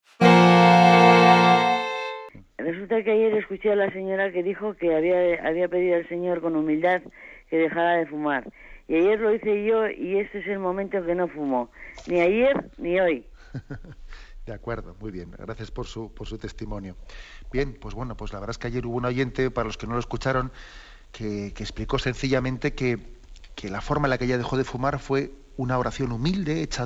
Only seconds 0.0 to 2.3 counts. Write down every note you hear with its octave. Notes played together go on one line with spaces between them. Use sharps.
A#2 F3 A#3 A4 C5 F#5